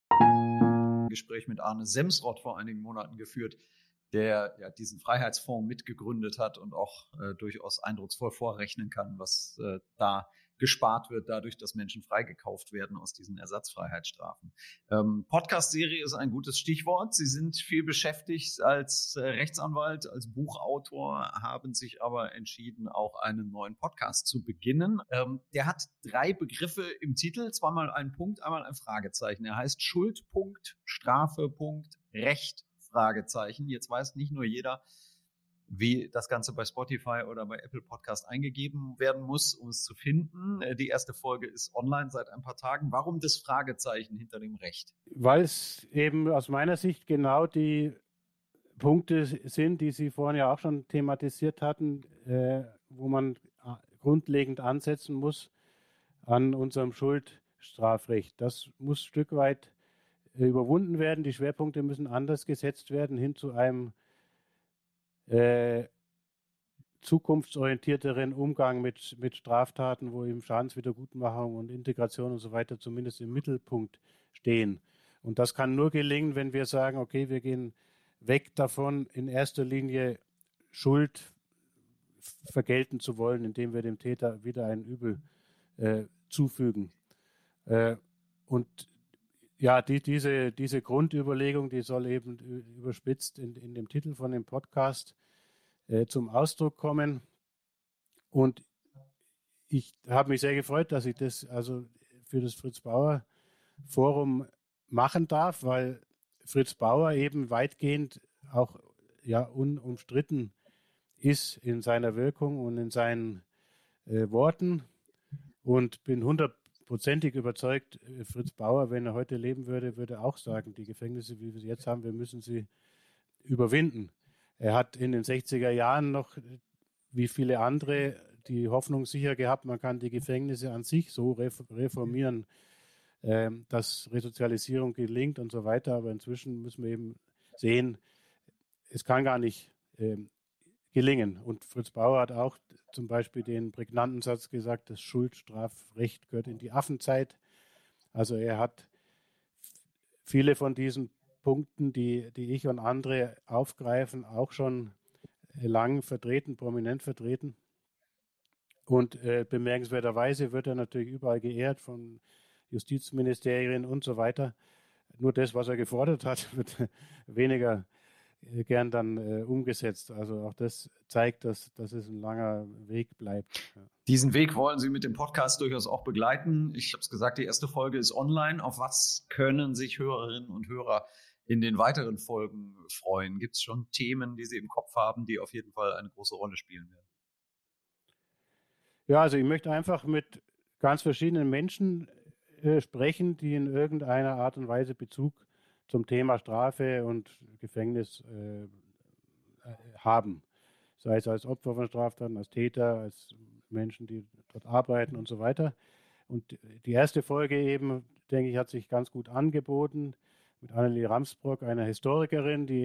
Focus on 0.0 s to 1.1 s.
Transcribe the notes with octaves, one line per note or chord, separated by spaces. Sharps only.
A#5
A#2 G#5
A#2